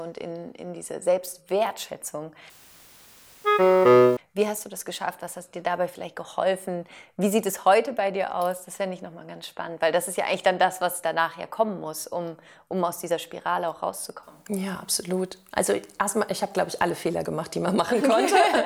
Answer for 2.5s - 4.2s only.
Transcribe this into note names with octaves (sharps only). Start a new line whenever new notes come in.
G#4
F#3
B2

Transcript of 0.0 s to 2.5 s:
und in, in diese Selbstwertschätzung.